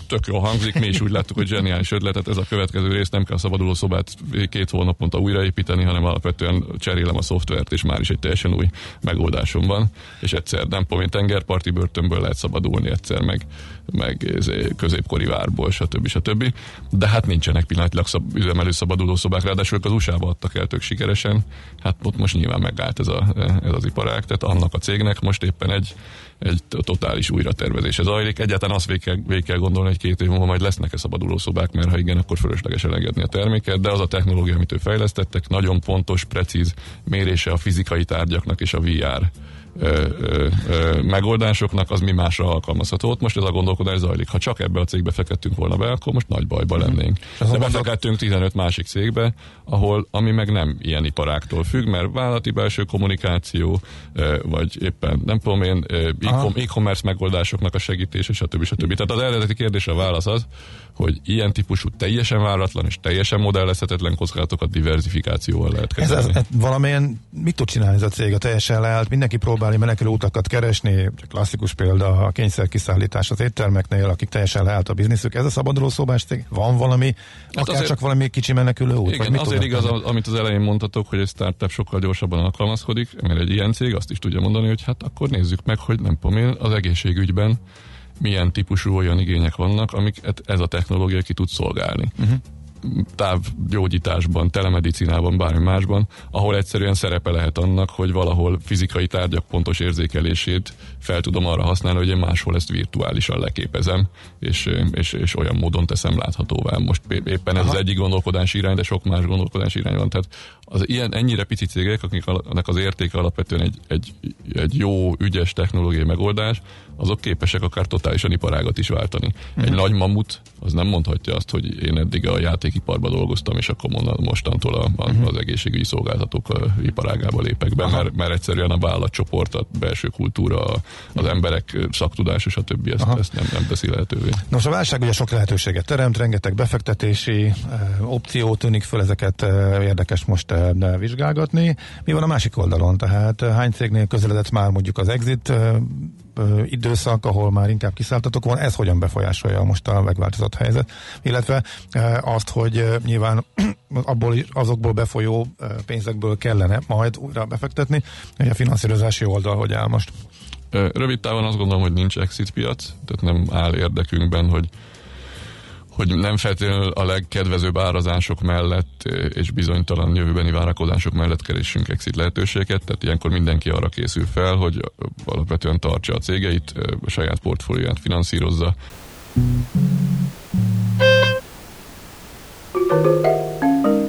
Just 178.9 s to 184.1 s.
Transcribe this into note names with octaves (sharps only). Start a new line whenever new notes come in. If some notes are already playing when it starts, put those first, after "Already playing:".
F#1 B2 B3
C#3 F3 F#3
A2 F#3
C5
F4 F#4
D#3 E4 B4 C#5 D6
F4 G#4 C5
G4 A#4 D#5 E5 F#5
C#4 F5
G#3 D#4 A#4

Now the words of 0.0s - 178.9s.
Tök jó hangzik, mi is úgy láttuk, hogy zseniális ötletet, ez a következő rész, nem kell a szabaduló szobát két hónaponta újraépíteni, hanem alapvetően cserélem a szoftvert, és már is egy teljesen új megoldásom van és egyszer nem tudom, tengerparti börtönből lehet szabadulni, egyszer meg, meg középkori várból, stb. stb. De hát nincsenek pillanatilag szab, üzemelő szabaduló szobák, ráadásul az USA-ba adtak el tök sikeresen, hát ott most nyilván megállt ez, a, ez az iparág, tehát annak a cégnek most éppen egy, egy totális újratervezése zajlik. Egyáltalán azt végig kell, végig kell gondolni, hogy két év múlva majd lesznek-e szabaduló szobák, mert ha igen, akkor fölösleges elengedni a terméket, de az a technológia, amit ő fejlesztettek, nagyon pontos, precíz mérése a fizikai tárgyaknak és a VR ö, ö, ö, megoldásoknak, az mi másra alkalmazható. Ott most ez a gondolkodás zajlik. Ha csak ebbe a cégbe fektettünk volna be, akkor most nagy bajba mhm. lennénk. Mm. De befektettünk 15 másik cégbe, ahol, ami meg nem ilyen iparáktól függ, mert vállalati belső kommunikáció, vagy éppen nem tudom én, e-commerce megoldásoknak a segítése, stb. stb. Tehát az eredeti kérdésre a válasz az, hogy ilyen típusú teljesen váratlan és teljesen modellezhetetlen kockázatokat diversifikációval lehet kezelni. Ez, ez, ez valamilyen, mit tud csinálni ez a cég? A teljesen leállt, mindenki próbálja menekülő utakat keresni, klasszikus példa a kényszerkiszállítás az éttermeknél, akik teljesen leállt a bizniszük. Ez a szabaduló szobás cég? Van valami, hát akár azért, csak valami kicsi menekülő út? Igen, vagy azért igaz, az, amit az elején mondtatok, hogy egy startup sokkal gyorsabban alkalmazkodik, mert egy ilyen cég azt is tudja mondani, hogy hát akkor nézzük meg, hogy nem tudom én, az egészségügyben milyen típusú olyan igények vannak, amik ez a technológia ki tud szolgálni. Uh-huh távgyógyításban, telemedicinában, bármi másban, ahol egyszerűen szerepe lehet annak, hogy valahol fizikai tárgyak pontos érzékelését fel tudom arra használni, hogy én máshol ezt virtuálisan leképezem, és, és, és olyan módon teszem láthatóvá. Most éppen ez Aha. az egyik gondolkodási irány, de sok más gondolkodási irány van. Tehát az ilyen ennyire pici cégek, akiknek az értéke alapvetően egy, egy, egy jó, ügyes technológiai megoldás, azok képesek akár totálisan iparágat is váltani. Uh-huh. Egy nagy mamut az nem mondhatja azt, hogy én eddig a játékiparban dolgoztam, és akkor mostantól a, a, uh-huh. az egészségügyi szolgáltatók iparágába lépek be, mert, mert egyszerűen a vállalatcsoport, a belső kultúra, az emberek szaktudása, stb. ezt, ezt nem, nem teszi lehetővé. Nos, a válság ugye sok lehetőséget teremt, rengeteg befektetési opció tűnik föl, ezeket érdekes most vizsgálgatni. Mi van a másik oldalon? Tehát hány cégnél közeledett már mondjuk az exit időszak, ahol már inkább kiszálltatok van, ez hogyan befolyásolja most a megváltozott helyzet, illetve azt, hogy nyilván abból, azokból befolyó pénzekből kellene majd újra befektetni, hogy a finanszírozási oldal hogy áll most? Rövid távon azt gondolom, hogy nincs exit piac, tehát nem áll érdekünkben, hogy hogy nem feltétlenül a legkedvezőbb árazások mellett és bizonytalan jövőbeni várakozások mellett keresünk exit lehetőségeket, tehát ilyenkor mindenki arra készül fel, hogy alapvetően tartsa a cégeit, a saját portfólióját finanszírozza,